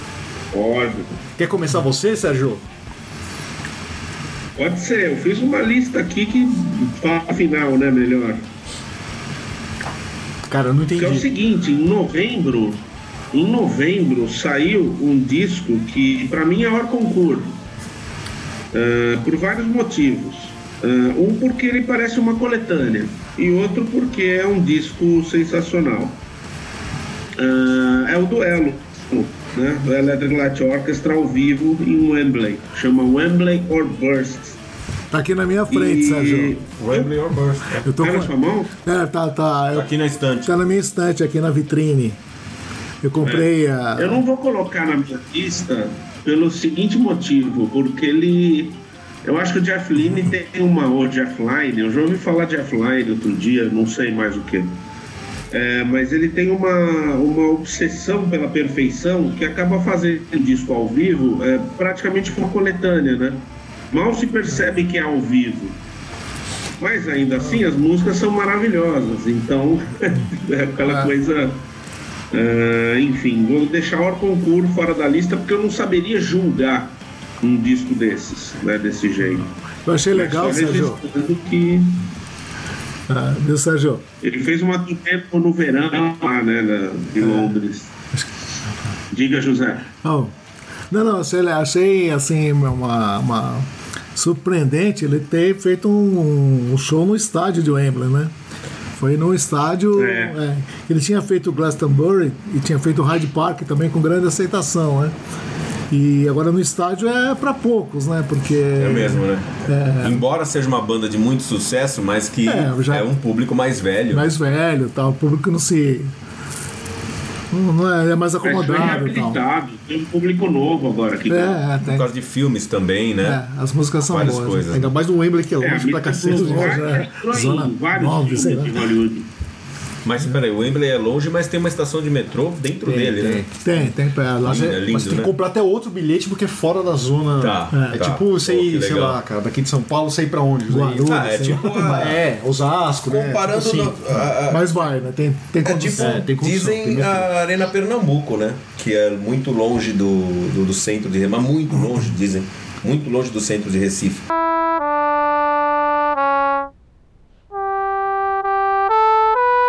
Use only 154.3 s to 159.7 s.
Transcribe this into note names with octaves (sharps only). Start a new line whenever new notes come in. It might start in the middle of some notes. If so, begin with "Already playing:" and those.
Already playing: E4
D4
C#4
G4
G4
A4
B4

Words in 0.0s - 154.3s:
Pode. Quer começar você, Sérgio? Pode ser. Eu fiz uma lista aqui que fala final, né? Melhor. Cara, eu não Que é o entendi. seguinte, em novembro, em novembro saiu um disco que para mim é hors concurso. Ah, por vários motivos. Ah, um porque ele parece uma coletânea e outro porque é um disco sensacional. Ah, é o duelo, né? Do Electric Light Orchestra ao vivo em Wembley. Chama Wembley or Burst. Tá aqui na minha frente, E- Sérgio. Wembley or Burst. Eu tô Tá na com. sua mão? É, tá, tá. Eu, Aqui na estante. tá na minha estante aqui na vitrine. Eu comprei a. Eu não vou colocar na minha lista pelo seguinte motivo, porque ele. Eu acho que o Jeff Lynne tem uma. Ou Jeff Lynne, eu já ouvi falar de Jeff Lynne outro dia, não sei mais o que. É, mas ele tem uma, uma obsessão pela perfeição que acaba fazendo o disco ao vivo é, praticamente uma coletânea, né? Mal se percebe que é ao vivo. Mas ainda assim as músicas são maravilhosas, então é aquela coisa. Ah, enfim, vou deixar o concurso fora da lista porque eu não saberia julgar um disco desses, né, desse jeito. Eu achei legal, Sérgio. que Ah, viu, Sérgio? ele fez uma turnê no verão lá, né, na, em Londres. Diga, José. Não, não, não achei, achei assim, uma, uma surpreendente ele ter feito um, um show no estádio de Wembley, né? Foi no estádio. É. é, ele tinha feito o Glastonbury e tinha feito o Hyde Park também com grande aceitação, né? E agora no estádio é para poucos, né? Porque. É mesmo, né? Embora seja uma banda de muito sucesso, mas que É, já- é um público mais velho. mais velho tal, o público não se. Não, não é, é mais acomodado e tal. Tem um público novo agora aqui. É, Por tem. causa de filmes também, né? É, as músicas são Várias boas. coisas. Ainda mais no Wembley que é É, a longe pra Midnight cacete. Né? em Zona vários nove, sei filmes lá. de Hollywood. Mas peraí, o Wembley é longe, mas tem uma estação de metrô dentro Tem, dele, tem. né? Tem, tem pra lá. Mas, É é, lindo, mas tem né? que comprar até outro bilhete porque é fora da zona. Tá, É, tá. tipo, sei, lá, cara, daqui de São Paulo, sei pra onde. Guarulhos, Ah, é sei lá. tipo. a- É, Osasco, né? Comparando. Tipo assim. no- a- a- Mas vai, né? Tem, tem É tipo, condição. É, tem condição, dizem a Arena Pernambuco, né? Que é muito longe do, do, do centro de mas muito longe, dizem. Muito longe do centro de Recife.